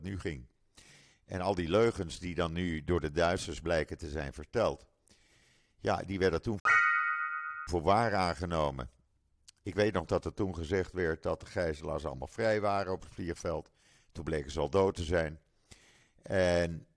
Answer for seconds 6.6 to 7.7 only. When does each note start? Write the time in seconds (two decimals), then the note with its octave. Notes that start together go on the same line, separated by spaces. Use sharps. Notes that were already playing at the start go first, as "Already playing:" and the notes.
6.65 D#6 F6 F#6 A#6 B6 C#7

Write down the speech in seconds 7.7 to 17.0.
voor waar aangenomen. Ik weet nog dat er toen gezegd werd dat de gijzelaars allemaal vrij waren op het vliegveld. Toen bleken ze al dood te zijn. En